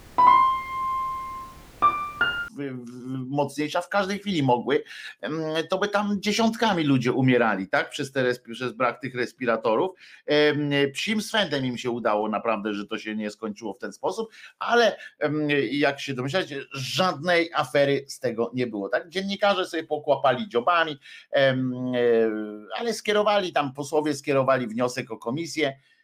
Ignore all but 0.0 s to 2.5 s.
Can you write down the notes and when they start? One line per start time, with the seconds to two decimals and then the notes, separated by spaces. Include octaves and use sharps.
0.18 B5
0.27 C6
1.82 D6
2.21 F6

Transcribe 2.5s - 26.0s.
w, mocniejsze, a w każdej chwili mogły, to by tam dziesiątkami ludzie umierali, tak, przez, te, przez brak tych respiratorów. Psim swędem im się udało naprawdę, że to się nie skończyło w ten sposób, ale jak się domyślacie, żadnej afery z tego nie było, tak. Dziennikarze sobie pokłapali dziobami, e, ale skierowali tam, posłowie skierowali wniosek o komisję